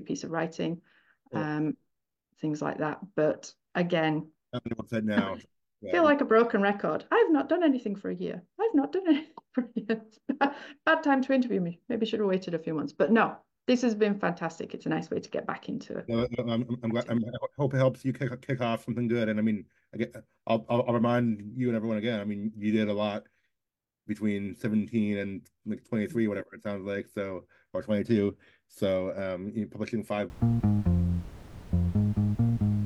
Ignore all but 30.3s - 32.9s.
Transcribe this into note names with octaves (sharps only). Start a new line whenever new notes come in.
A#2
G#2
F2
F2
G#2
G#2
A#2
G#2